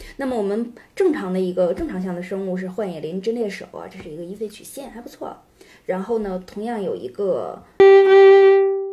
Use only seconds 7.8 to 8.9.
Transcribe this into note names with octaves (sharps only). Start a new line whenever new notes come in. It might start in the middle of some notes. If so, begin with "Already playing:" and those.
Already playing: G4
G4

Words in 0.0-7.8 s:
那么我们正常的一个正常项的生物是幻野林真猎手啊，这是一个一费曲线，还不错。然后呢，同样有一个